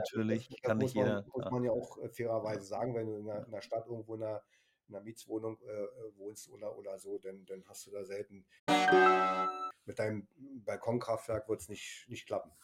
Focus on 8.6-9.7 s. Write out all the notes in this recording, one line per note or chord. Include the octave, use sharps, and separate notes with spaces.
F#3 A#3 D4
F#2 A2 F#4 G6
E6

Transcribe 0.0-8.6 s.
Natürlich, das, kann nicht man, jeder. Muss man ja auch äh, fairerweise sagen, wenn du in einer, in einer Stadt irgendwo in einer, in einer Mietswohnung äh, wohnst oder, oder so, dann, dann hast du da selten.